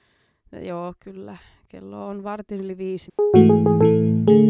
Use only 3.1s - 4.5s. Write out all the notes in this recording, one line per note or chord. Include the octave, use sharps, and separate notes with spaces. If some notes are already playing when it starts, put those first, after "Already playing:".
G#4
G#2 E3 A3 F#4
G#4
G#4
A2 E3 A3 A4
D3 A3 G#4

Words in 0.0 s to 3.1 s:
Ja joo, kyllä. Kello on vartin yli viisi.